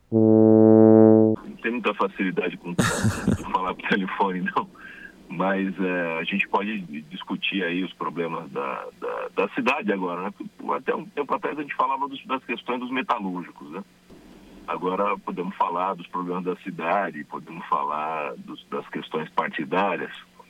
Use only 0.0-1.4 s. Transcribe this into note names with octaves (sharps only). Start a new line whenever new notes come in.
A2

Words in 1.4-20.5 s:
Não tem muita facilidade com falar por telefone, não. Mas é, a gente pode discutir aí os problemas da, da, da cidade agora, né? Até um tempo atrás a gente falava dos, das questões dos metalúrgicos, né? Agora podemos falar dos problemas da cidade, podemos falar dos, das questões partidárias.